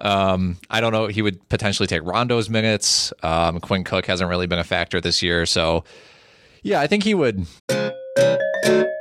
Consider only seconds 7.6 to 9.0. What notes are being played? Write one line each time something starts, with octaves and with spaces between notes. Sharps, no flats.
C#3 F3 G#3 C5
C3 E3 G3 C#5
D#5
E5
D#3 F#3 A3 D4 F4 D#5
D#5